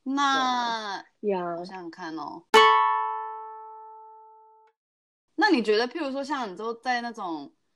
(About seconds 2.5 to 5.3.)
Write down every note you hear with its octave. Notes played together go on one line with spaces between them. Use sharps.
A4 B5 C#6